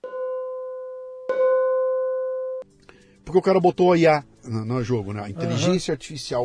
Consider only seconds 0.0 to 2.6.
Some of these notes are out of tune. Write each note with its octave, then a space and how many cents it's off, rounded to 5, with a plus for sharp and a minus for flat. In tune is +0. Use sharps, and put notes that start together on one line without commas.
C5 -35
C5 -20